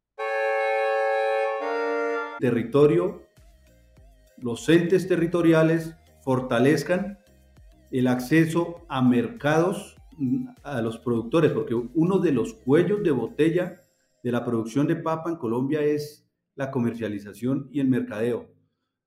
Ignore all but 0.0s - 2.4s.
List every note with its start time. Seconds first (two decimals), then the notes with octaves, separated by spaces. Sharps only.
0.19 A4 C#5 G5 G#5
1.61 D4 A#4 F5